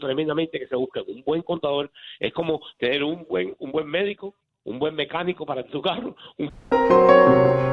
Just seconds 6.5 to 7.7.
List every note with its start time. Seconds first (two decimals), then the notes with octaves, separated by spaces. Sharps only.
6.71 C4 A#4 A#5
6.90 F#3 C5 C6
7.08 C4 C#5 C#6
7.27 C3
7.45 C4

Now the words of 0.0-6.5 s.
tremendamente que se busquen un buen contador. Es como tener un buen, un buen médico, un buen mecánico para tu carro, un